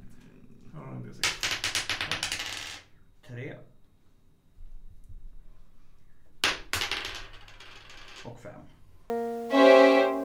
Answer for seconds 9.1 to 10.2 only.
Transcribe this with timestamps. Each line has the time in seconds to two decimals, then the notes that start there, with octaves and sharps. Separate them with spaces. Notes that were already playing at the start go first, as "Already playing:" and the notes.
Already playing: A#3
9.54 C#4 G4 C5 E5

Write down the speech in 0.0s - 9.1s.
Ja, det är sex. 3. Och 5.